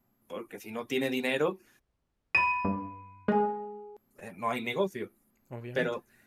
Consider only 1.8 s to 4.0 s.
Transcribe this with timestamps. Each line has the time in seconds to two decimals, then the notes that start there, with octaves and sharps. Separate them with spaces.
2.35 B5 A6 D#7
2.65 G2
3.28 G#3 G#4 G#5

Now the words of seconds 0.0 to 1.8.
porque si no tiene dinero,